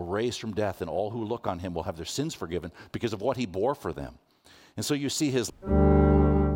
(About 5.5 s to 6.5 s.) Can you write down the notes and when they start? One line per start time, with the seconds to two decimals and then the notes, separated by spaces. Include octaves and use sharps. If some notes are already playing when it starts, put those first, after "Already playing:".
5.66 D2 G3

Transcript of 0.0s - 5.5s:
raise from death, and all who look on him will have their sins forgiven because of what he bore for them. And so you see his